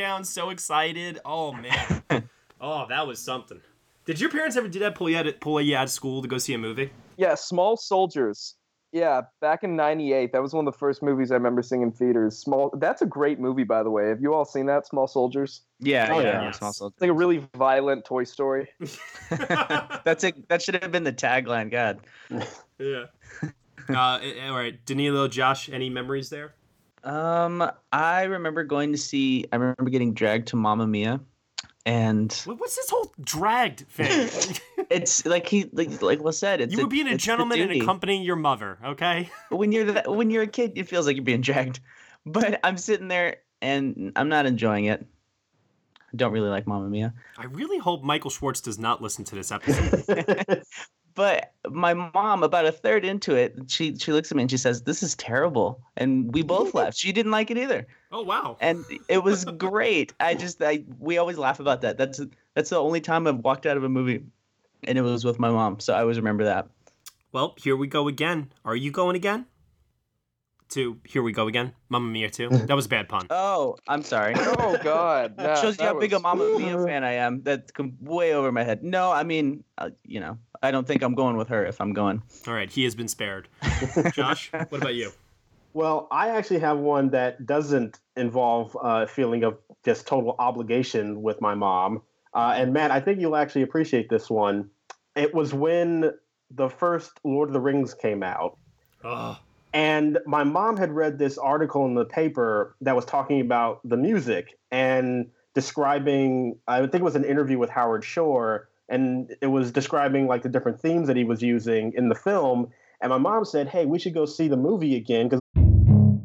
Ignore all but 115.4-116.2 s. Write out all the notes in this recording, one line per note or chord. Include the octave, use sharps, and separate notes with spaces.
A#1 E2 G#2
G#2 C#3 G#3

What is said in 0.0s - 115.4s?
down, so excited. Oh man. Oh, that was something. Did your parents ever do that? Pull you out, pull you out of school to go see a movie? Yeah, Small Soldiers. Yeah, back in '98, that was one of the first movies I remember seeing in theaters. Small. That's a great movie, by the way. Have you all seen that? Small Soldiers. Yeah, Oh, yeah. yeah. it's also- It's like a really violent Toy Story. That's it. That should have been the tagline. God. Yeah. uh, all right, Danilo, Josh, any memories there? Um, I remember going to see. I remember getting dragged to Mamma Mia, and What's this whole dragged thing? It's like he like like was said. It's you were being a the gentleman and accompanying your mother, okay? when you're the, when you're a kid, it feels like you're being dragged. But I'm sitting there and I'm not enjoying it. I don't really like Mamma Mia. I really hope Michael Schwartz does not listen to this episode. But my mom, about a third into it, she she looks at me and she says, "This is terrible," and we both laughed. She didn't like it either, oh wow. and it was great. I just I we always laugh about that. That's that's the only time I've walked out of a movie, and it was with my mom. So I always remember that. Well, here we go again. Are you going again? To here we go again. Mamma Mia too. That was a bad pun. Oh, I'm sorry. Oh God! Yeah, shows you that how big a was- Mamma Mia fan I am. That's way over my head. No, I mean, uh, you know, I don't think I'm going with her if I'm going. All right, he has been spared. Josh, what about you? Well, I actually have one that doesn't involve a feeling of just total obligation with my mom. Uh, and Matt, I think you'll actually appreciate this one. It was when the first Lord of the Rings came out. Oh, And my mom had read this article in the paper that was talking about the music and describing, I think it was an interview with Howard Shore, and it was describing like the different themes that he was using in the film. And my mom said, Hey, we should go see the movie again because